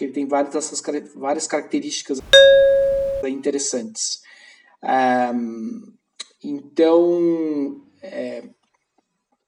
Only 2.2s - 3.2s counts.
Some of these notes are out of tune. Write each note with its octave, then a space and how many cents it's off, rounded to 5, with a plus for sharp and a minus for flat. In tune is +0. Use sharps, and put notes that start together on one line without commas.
C#5 -20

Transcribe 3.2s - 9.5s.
aí interessantes. Um, então, é,